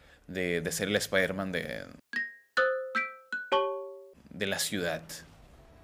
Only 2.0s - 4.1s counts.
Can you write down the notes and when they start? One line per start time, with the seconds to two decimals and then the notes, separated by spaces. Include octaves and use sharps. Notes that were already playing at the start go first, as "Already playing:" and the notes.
2.13 G#6 A#6
2.57 C5 D#6 E6 F#6 A6
2.95 E6 G6 B6 D7
3.32 F#6
3.52 G4 C#5 A5 C#6 G7